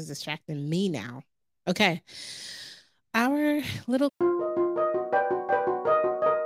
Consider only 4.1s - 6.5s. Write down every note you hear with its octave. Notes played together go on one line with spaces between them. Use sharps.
F4
A#4 D#5
F4
A#4 D#5
F#4
B4 D5 G5
F#4
B4 D5 G5
F#4
A#4 D#5
F#4
A#4 D#5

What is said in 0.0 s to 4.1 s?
it's distracting me now. Okay. Our little